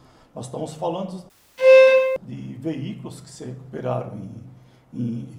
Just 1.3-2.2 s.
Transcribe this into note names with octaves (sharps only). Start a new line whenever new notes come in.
C5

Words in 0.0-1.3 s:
nós estamos falando